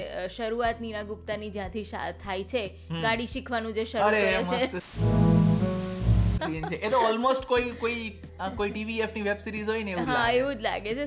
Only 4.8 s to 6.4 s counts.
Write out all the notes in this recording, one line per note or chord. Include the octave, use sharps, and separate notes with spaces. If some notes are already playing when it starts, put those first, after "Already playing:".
A1 A#2 E3 G#3 A#3
F#3
A#1 G#2